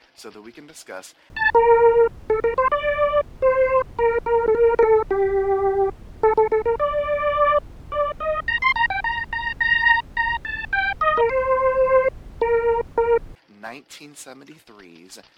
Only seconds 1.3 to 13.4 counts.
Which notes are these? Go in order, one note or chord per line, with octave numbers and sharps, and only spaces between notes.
A5
A#4
A4
A#4
C5
D5
C5
A#4
A#4
A4
A#4
A#4
A4
G4
A4
A4
A4
A#4
D5
D5
D#5
A#5
C6
A#5
G5
A#5
A#5
A#5
A#5
A5
G5
D#5
A#4
C5
A#4
A#4